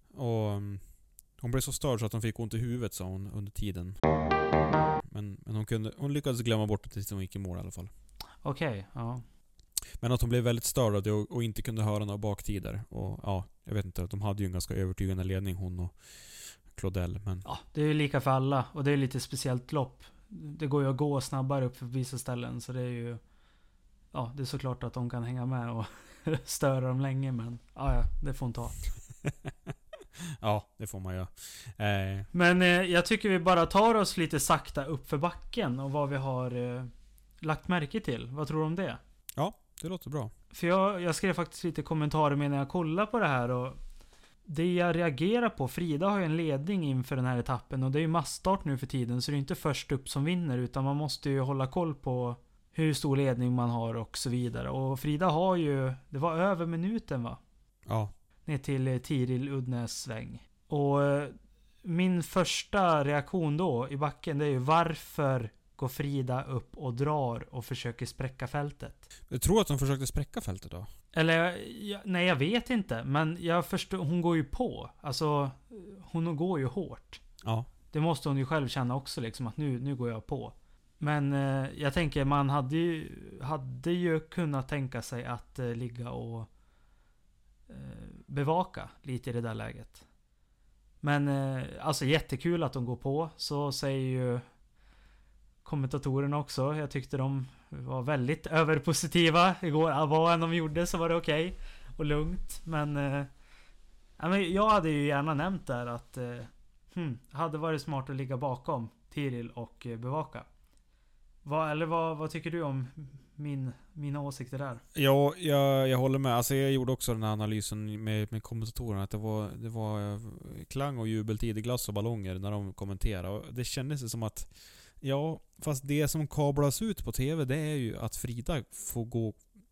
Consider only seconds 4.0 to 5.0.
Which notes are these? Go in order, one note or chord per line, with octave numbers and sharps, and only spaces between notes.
D#2
G4
D#2
D#3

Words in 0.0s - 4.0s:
Och um, hon blev så störd så att hon fick ont i huvudet sa hon under tiden.